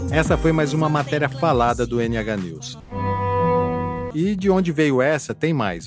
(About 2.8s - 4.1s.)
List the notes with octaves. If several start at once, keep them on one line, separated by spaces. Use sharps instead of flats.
G2 E3 B3
F#2 E3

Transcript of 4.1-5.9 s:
E de onde veio essa, tem mais.